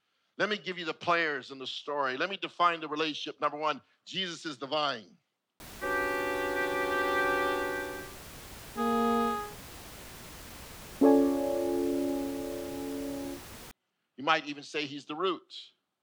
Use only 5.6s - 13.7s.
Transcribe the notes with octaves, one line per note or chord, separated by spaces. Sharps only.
B3 C#4 D4 F#4 G4
A#3 G#4
C#4 F4 A4 C#5 D5 G#5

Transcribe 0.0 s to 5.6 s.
Let me give you the players in the story. Let me define the relationship. Number one, Jesus is the vine.